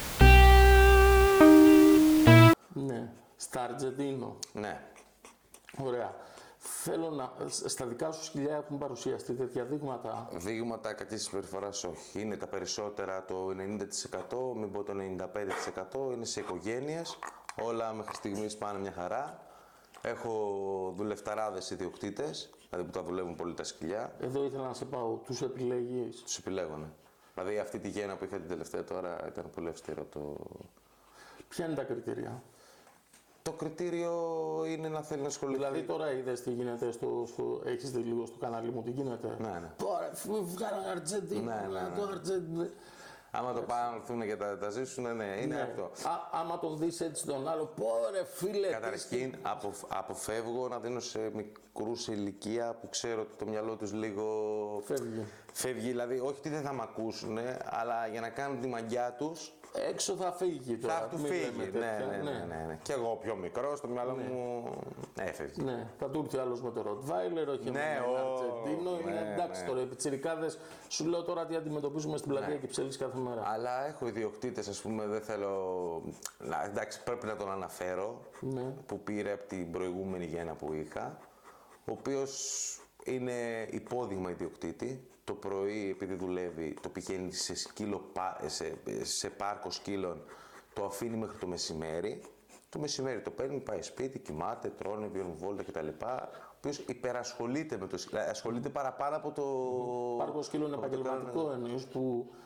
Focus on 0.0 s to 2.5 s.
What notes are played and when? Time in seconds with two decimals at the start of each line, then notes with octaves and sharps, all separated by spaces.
0.21 B1 G4
1.41 D#4
2.27 A#2 E4